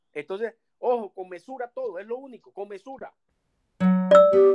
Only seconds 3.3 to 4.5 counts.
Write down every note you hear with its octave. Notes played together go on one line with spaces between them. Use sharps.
F#3 F#5
D5 E6
B3 G4